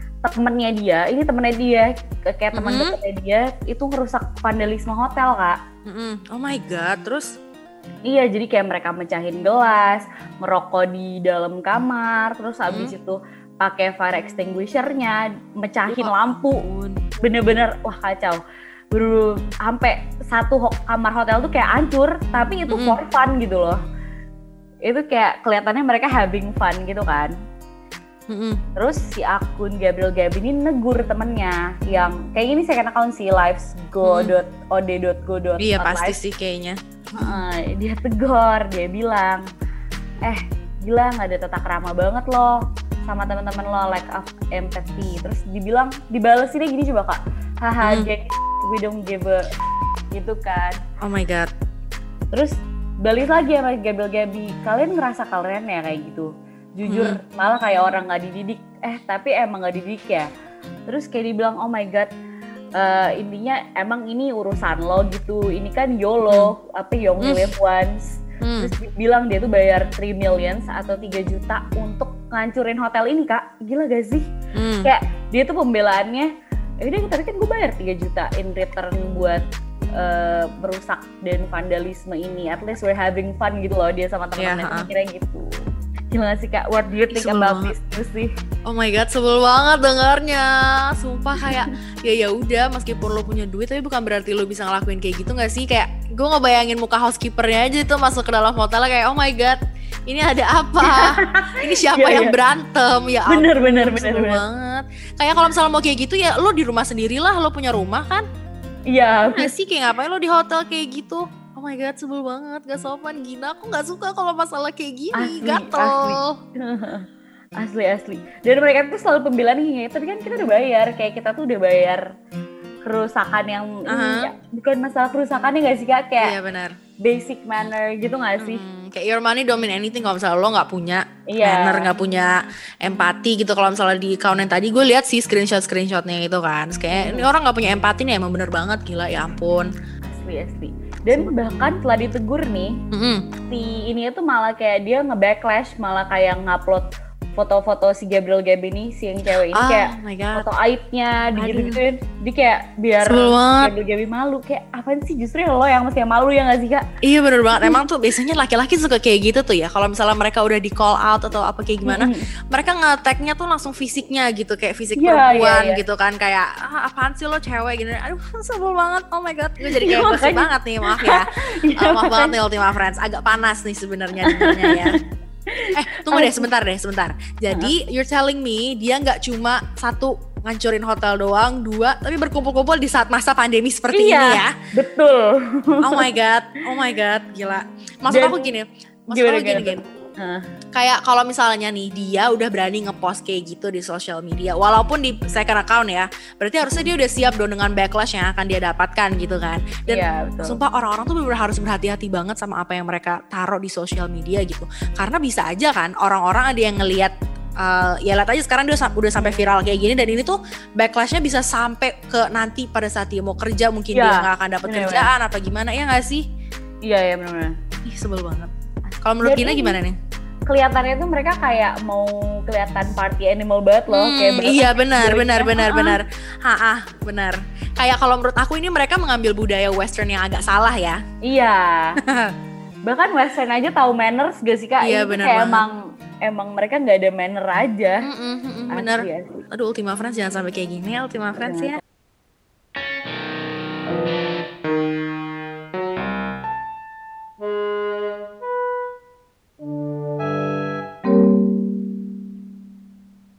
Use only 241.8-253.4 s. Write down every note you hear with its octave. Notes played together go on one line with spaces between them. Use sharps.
C#4 A6
B1 D#3
F3 B4 D#5
E3 D4
D#3
F#3
C2
A5
G#3
B4
D3 D4
G2 E5 G#5
G3 A#3 C4 G4 A#4 C#5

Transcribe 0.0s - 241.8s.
temennya dia, ini temennya dia, kayak teman Mhm. dekatnya dia itu ngerusak vandalisme hotel kak. Mm-mm. Oh my god, terus? Iya, jadi kayak mereka mecahin gelas, merokok di dalam kamar, terus habis Hmm. itu pakai fire extinguisher-nya, mecahin Ya lampu, bener-bener wah kacau. Baru sampai satu ho- kamar hotel tuh kayak hancur, tapi itu Mm-mm. for fun gitu loh. Itu kayak kelihatannya mereka having fun gitu kan. Mm-mm. Terus si akun Gabriel Gabi ini negur temennya yang kayak gini second account si livesgo.od.go. Iya pasti sih kayaknya. Dia tegur, dia bilang, eh gila nggak ada tata krama banget loh sama teman-teman lo lack of empathy. Terus dibilang dibalesinnya gini coba kak, haha Hmm. jadi we don't give a gitu kan. Oh my god. Terus balik lagi sama Gabriel Gabi, kalian ngerasa kalian ya kayak gitu? Jujur Hmm. malah kayak orang nggak dididik, eh tapi emang nggak dididik ya. Terus kayak dibilang oh my god, eh, intinya emang ini urusan lo gitu, ini kan YOLO, apa you only Hmm. live once. Hmm. Terus bilang dia tuh bayar 3 millions atau 3 juta untuk ngancurin hotel ini kak, gila gak sih? Hmm. Kayak dia tuh pembelaannya, ya udah tadi kan gue bayar 3 juta in return buat eh, merusak dan vandalisme ini. At least we're having fun gitu loh dia sama teman-temannya Iya, ha. mikirnya gitu. Gila gak sih kak, what do you think Sebel about banget. this news sih? Oh my god, sebel banget dengarnya. Sumpah kayak ya ya udah meskipun lo punya duit tapi bukan berarti lo bisa ngelakuin kayak gitu nggak sih? Kayak gue ngebayangin muka housekeepernya aja tuh masuk ke dalam hotel kayak oh my god, ini ada apa? ini siapa Iya, yang iya. berantem? Ya Bener, ampun, bener, bener, banget. Kayak kalau misalnya mau kayak gitu ya lo di rumah sendirilah, lo punya rumah kan? Iya, Nggak sih kayak ngapain lo di hotel kayak gitu? Oh my god, sebel banget, gak sopan gina. Aku nggak suka kalau masalah kayak gini, Asli, gatel. asli asli. Dan mereka tuh selalu pembelaan gini, tapi kan kita udah bayar, kayak kita tuh udah bayar kerusakan yang ini Aha. ya, bukan masalah kerusakannya gak sih kak kayak Iya benar. basic manner gitu gak sih Hmm, kayak your money don't mean anything kalau misalnya lo nggak punya Iya. manner, nggak punya empati gitu. Kalau misalnya di account yang tadi gue lihat sih screenshot screenshotnya itu kan, Terus kayak ini orang nggak punya empati nih emang bener banget gila ya ampun. asli asli dan bahkan setelah ditegur nih Mm-mm. si ini tuh malah kayak dia nge-backlash malah kayak ngupload foto-foto si Gabriel Gabi nih si yang cewek ini Ah, kayak my god. foto aibnya Aduh. gitu-gituin dia kayak biar. Gabriel Gabi malu kayak apaan sih justru lo yang mesti malu ya gak sih kak Iya bener banget. Emang tuh biasanya laki-laki suka kayak gitu tuh ya. Kalau misalnya mereka udah di call out atau apa kayak gimana, Mm-mm. mereka nge-tagnya tuh langsung fisiknya gitu kayak fisik Iya, perempuan iya, iya. gitu kan kayak ah, apaan sih lo cewek gini aduh sebel banget oh my god gue jadi Iya, kayak bersih makanya. banget nih maaf ya Iya, Eh, maaf banget nih Ultima Friends agak panas nih sebenarnya ya eh tunggu deh sebentar deh sebentar. Jadi you're telling me dia nggak cuma satu ngancurin hotel doang dua tapi berkumpul-kumpul di saat masa pandemi seperti Iya. ini ya? betul. Oh my god oh my god gila. Maksud Dan- aku gini maksud Gimana, aku gini gini Kayak kalau misalnya nih dia udah berani ngepost kayak gitu di sosial media walaupun di second account ya berarti harusnya dia udah siap dong dengan backlash yang akan dia dapatkan gitu kan. Dan Iya, betul. sumpah orang-orang tuh bener harus berhati-hati banget sama apa yang mereka taruh di sosial media gitu. Karena bisa aja kan orang-orang ada yang ngelihat uh, ya lihat aja sekarang dia udah sampai viral kayak gini dan ini tuh backlashnya bisa sampai ke nanti pada saat dia mau kerja mungkin Iya, dia nggak akan dapat kerjaan apa gimana ya nggak sih? Iya ya benar-benar ih sebel banget kalau menurut Gina gimana nih? kelihatannya tuh mereka kayak mau kelihatan party animal banget loh Hmm, kayak iya benar benar benar Ah, benar. Ha ah, benar. Kayak kalau menurut aku ini mereka mengambil budaya western yang agak salah ya. Iya. Bahkan western aja tahu manners gak sih kak? Iya, benar kayak banget. emang emang mereka nggak ada manner aja. Hmm, benar asli. aduh Ultima Friends jangan sampai kayak gini Ultima Friends Jangan ya.